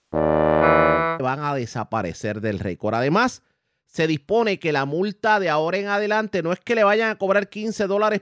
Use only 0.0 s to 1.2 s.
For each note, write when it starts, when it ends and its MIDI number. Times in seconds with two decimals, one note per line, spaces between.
0.14 0.99 39
0.14 0.94 74
0.61 1.13 52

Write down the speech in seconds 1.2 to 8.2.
van a desaparecer del récord. Además, se dispone que la multa de ahora en adelante no es que le vayan a cobrar 15 dólares